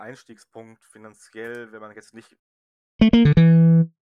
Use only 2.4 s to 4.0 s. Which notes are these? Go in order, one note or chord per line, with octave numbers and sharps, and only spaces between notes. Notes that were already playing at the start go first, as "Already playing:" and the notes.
A3
A#3
D3
E3